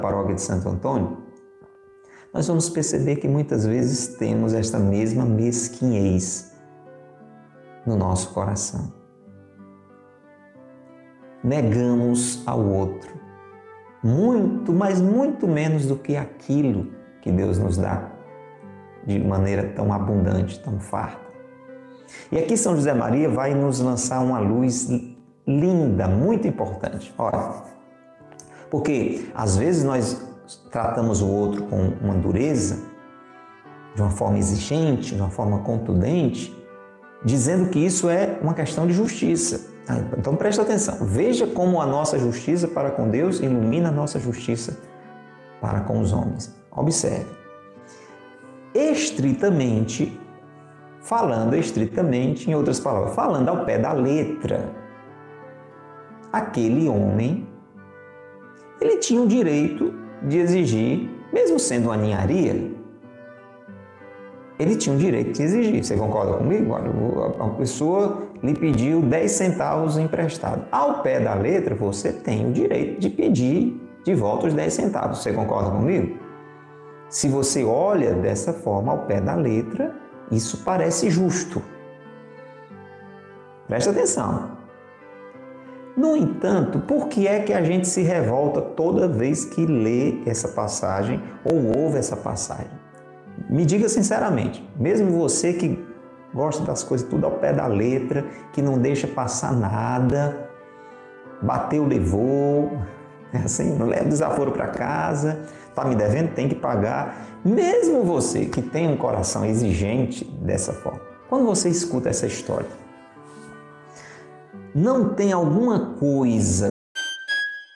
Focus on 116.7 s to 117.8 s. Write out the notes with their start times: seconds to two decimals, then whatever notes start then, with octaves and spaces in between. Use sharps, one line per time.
116.96 G6
117.28 G#6